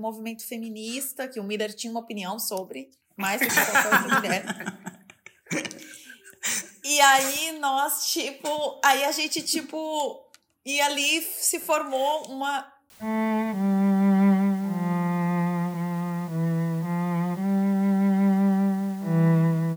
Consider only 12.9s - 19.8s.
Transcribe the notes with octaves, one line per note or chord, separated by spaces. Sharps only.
A3
G3
F3
F3
E3
F3
G3
E3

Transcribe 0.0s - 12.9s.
movimento feminista, que o Miller tinha uma opinião sobre, mais do que qualquer outra mulher. E aí nós, tipo, aí a gente, tipo, e ali se formou uma,